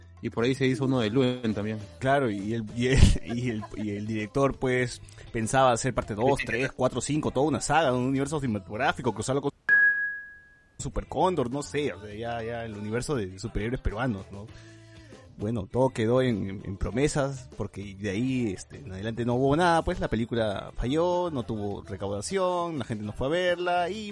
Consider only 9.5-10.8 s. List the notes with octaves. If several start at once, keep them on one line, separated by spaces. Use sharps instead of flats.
G#6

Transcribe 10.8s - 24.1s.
Super Cóndor, no sé, o sea, ya, ya el universo de superhéroes peruanos, ¿no? Bueno, todo quedó en, en- en promesas, porque de ahí este, en adelante no hubo nada, pues la película falló, no tuvo recaudación, la gente no fue a verla y